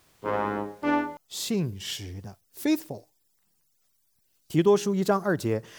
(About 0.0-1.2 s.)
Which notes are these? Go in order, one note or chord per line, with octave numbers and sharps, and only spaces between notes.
A1 G#2
E2 D4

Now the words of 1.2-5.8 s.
信实的，faithful。” 提多书一章二节，